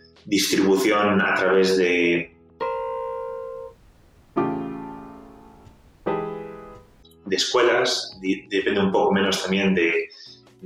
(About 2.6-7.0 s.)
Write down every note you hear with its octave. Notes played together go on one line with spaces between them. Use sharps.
A#4 C5
A1 C#3 A3 F4 G4 D6
E3 G#3 G4 G#4 B4 A5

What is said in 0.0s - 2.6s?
distribución a través de,